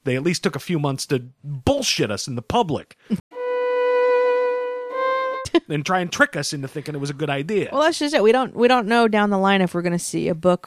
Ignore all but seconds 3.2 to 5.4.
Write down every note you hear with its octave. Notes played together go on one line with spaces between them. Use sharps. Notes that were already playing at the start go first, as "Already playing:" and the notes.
B4
C5